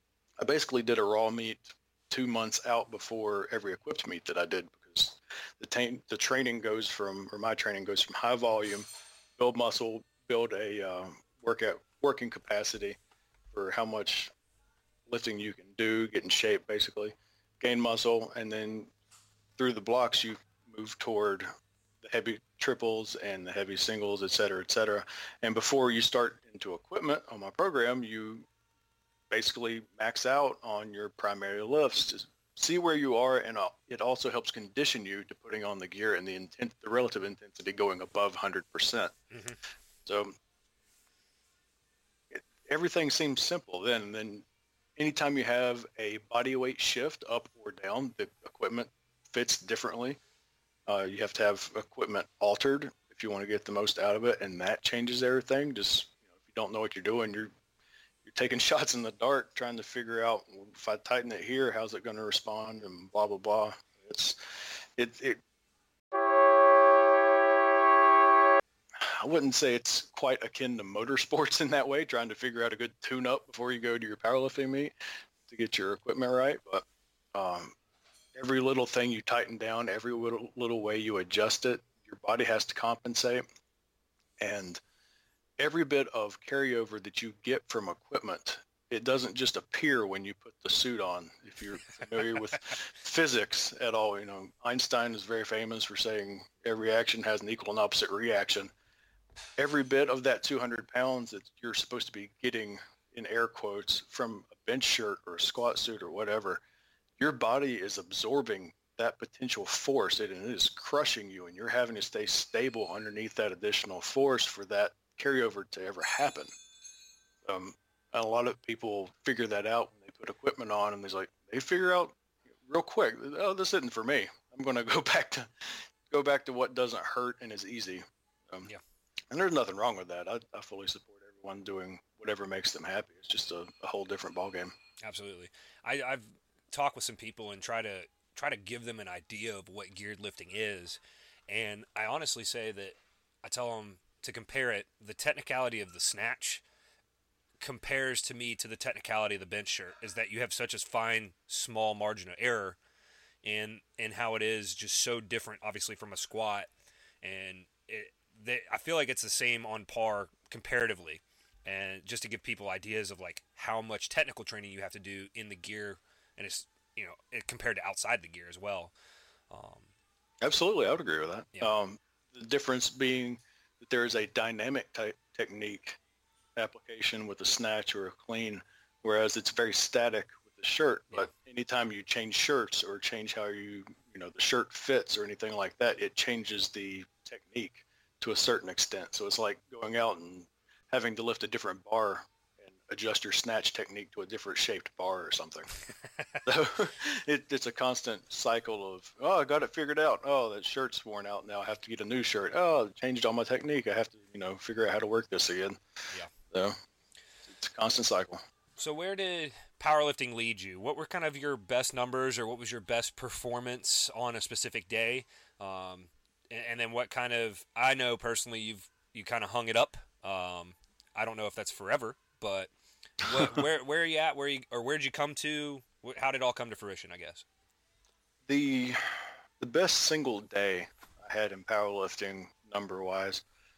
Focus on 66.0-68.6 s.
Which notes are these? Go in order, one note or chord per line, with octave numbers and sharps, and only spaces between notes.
E4 G4 C#5